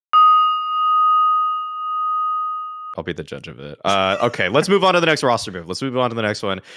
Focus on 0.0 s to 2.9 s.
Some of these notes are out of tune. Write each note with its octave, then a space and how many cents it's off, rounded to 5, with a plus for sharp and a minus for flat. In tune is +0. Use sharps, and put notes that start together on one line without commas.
D#6 +5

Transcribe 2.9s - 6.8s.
I'll be the judge of it. Uh, okay, let's move on to the next roster move. Let's move on to the next one.